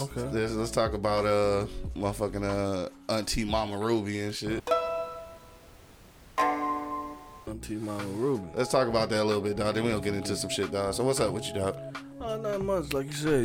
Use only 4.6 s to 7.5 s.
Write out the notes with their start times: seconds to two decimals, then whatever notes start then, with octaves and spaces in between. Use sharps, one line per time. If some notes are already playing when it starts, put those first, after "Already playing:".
4.67 B4 E5
6.38 B2 D3 D#3 C6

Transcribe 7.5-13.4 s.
Auntie Mama Ruby. Let's talk about that a little bit, dog. Then we'll get into some shit, dog. So what's up with you, dog? Uh, not much, like you said.